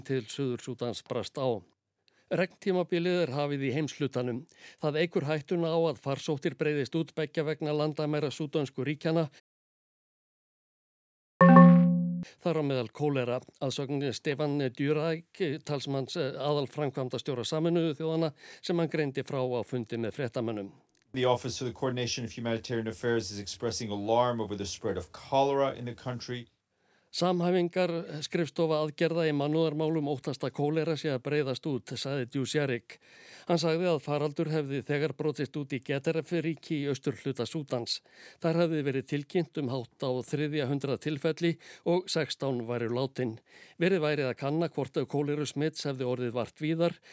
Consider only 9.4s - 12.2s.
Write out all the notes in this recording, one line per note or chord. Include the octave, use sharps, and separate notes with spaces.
F3
B3
F3